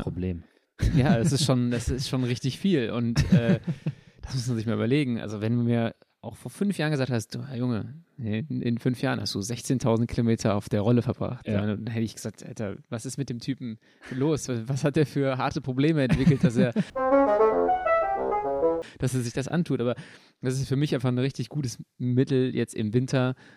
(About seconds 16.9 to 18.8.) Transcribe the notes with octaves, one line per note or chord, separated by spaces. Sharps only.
C4
C#4
G#3
A3
F2
F#5
E5
G4
C2
G#4
C#3
E3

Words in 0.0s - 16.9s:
ein Problem. Ja, das ist schon, das ist schon richtig viel. Und äh, das muss man sich mal überlegen. Also wenn du mir auch vor fünf Jahren gesagt hast, du, Junge, in, in fünf Jahren hast du 16.000 Kilometer auf der Rolle verbracht. Ja. Dann hätte ich gesagt, Alter, was ist mit dem Typen los? Was hat der für harte Probleme entwickelt, dass er,